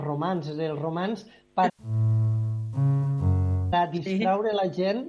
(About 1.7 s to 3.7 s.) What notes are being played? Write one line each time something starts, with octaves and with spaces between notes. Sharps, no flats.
A2
C#3
F#2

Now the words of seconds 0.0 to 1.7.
romans, els romans per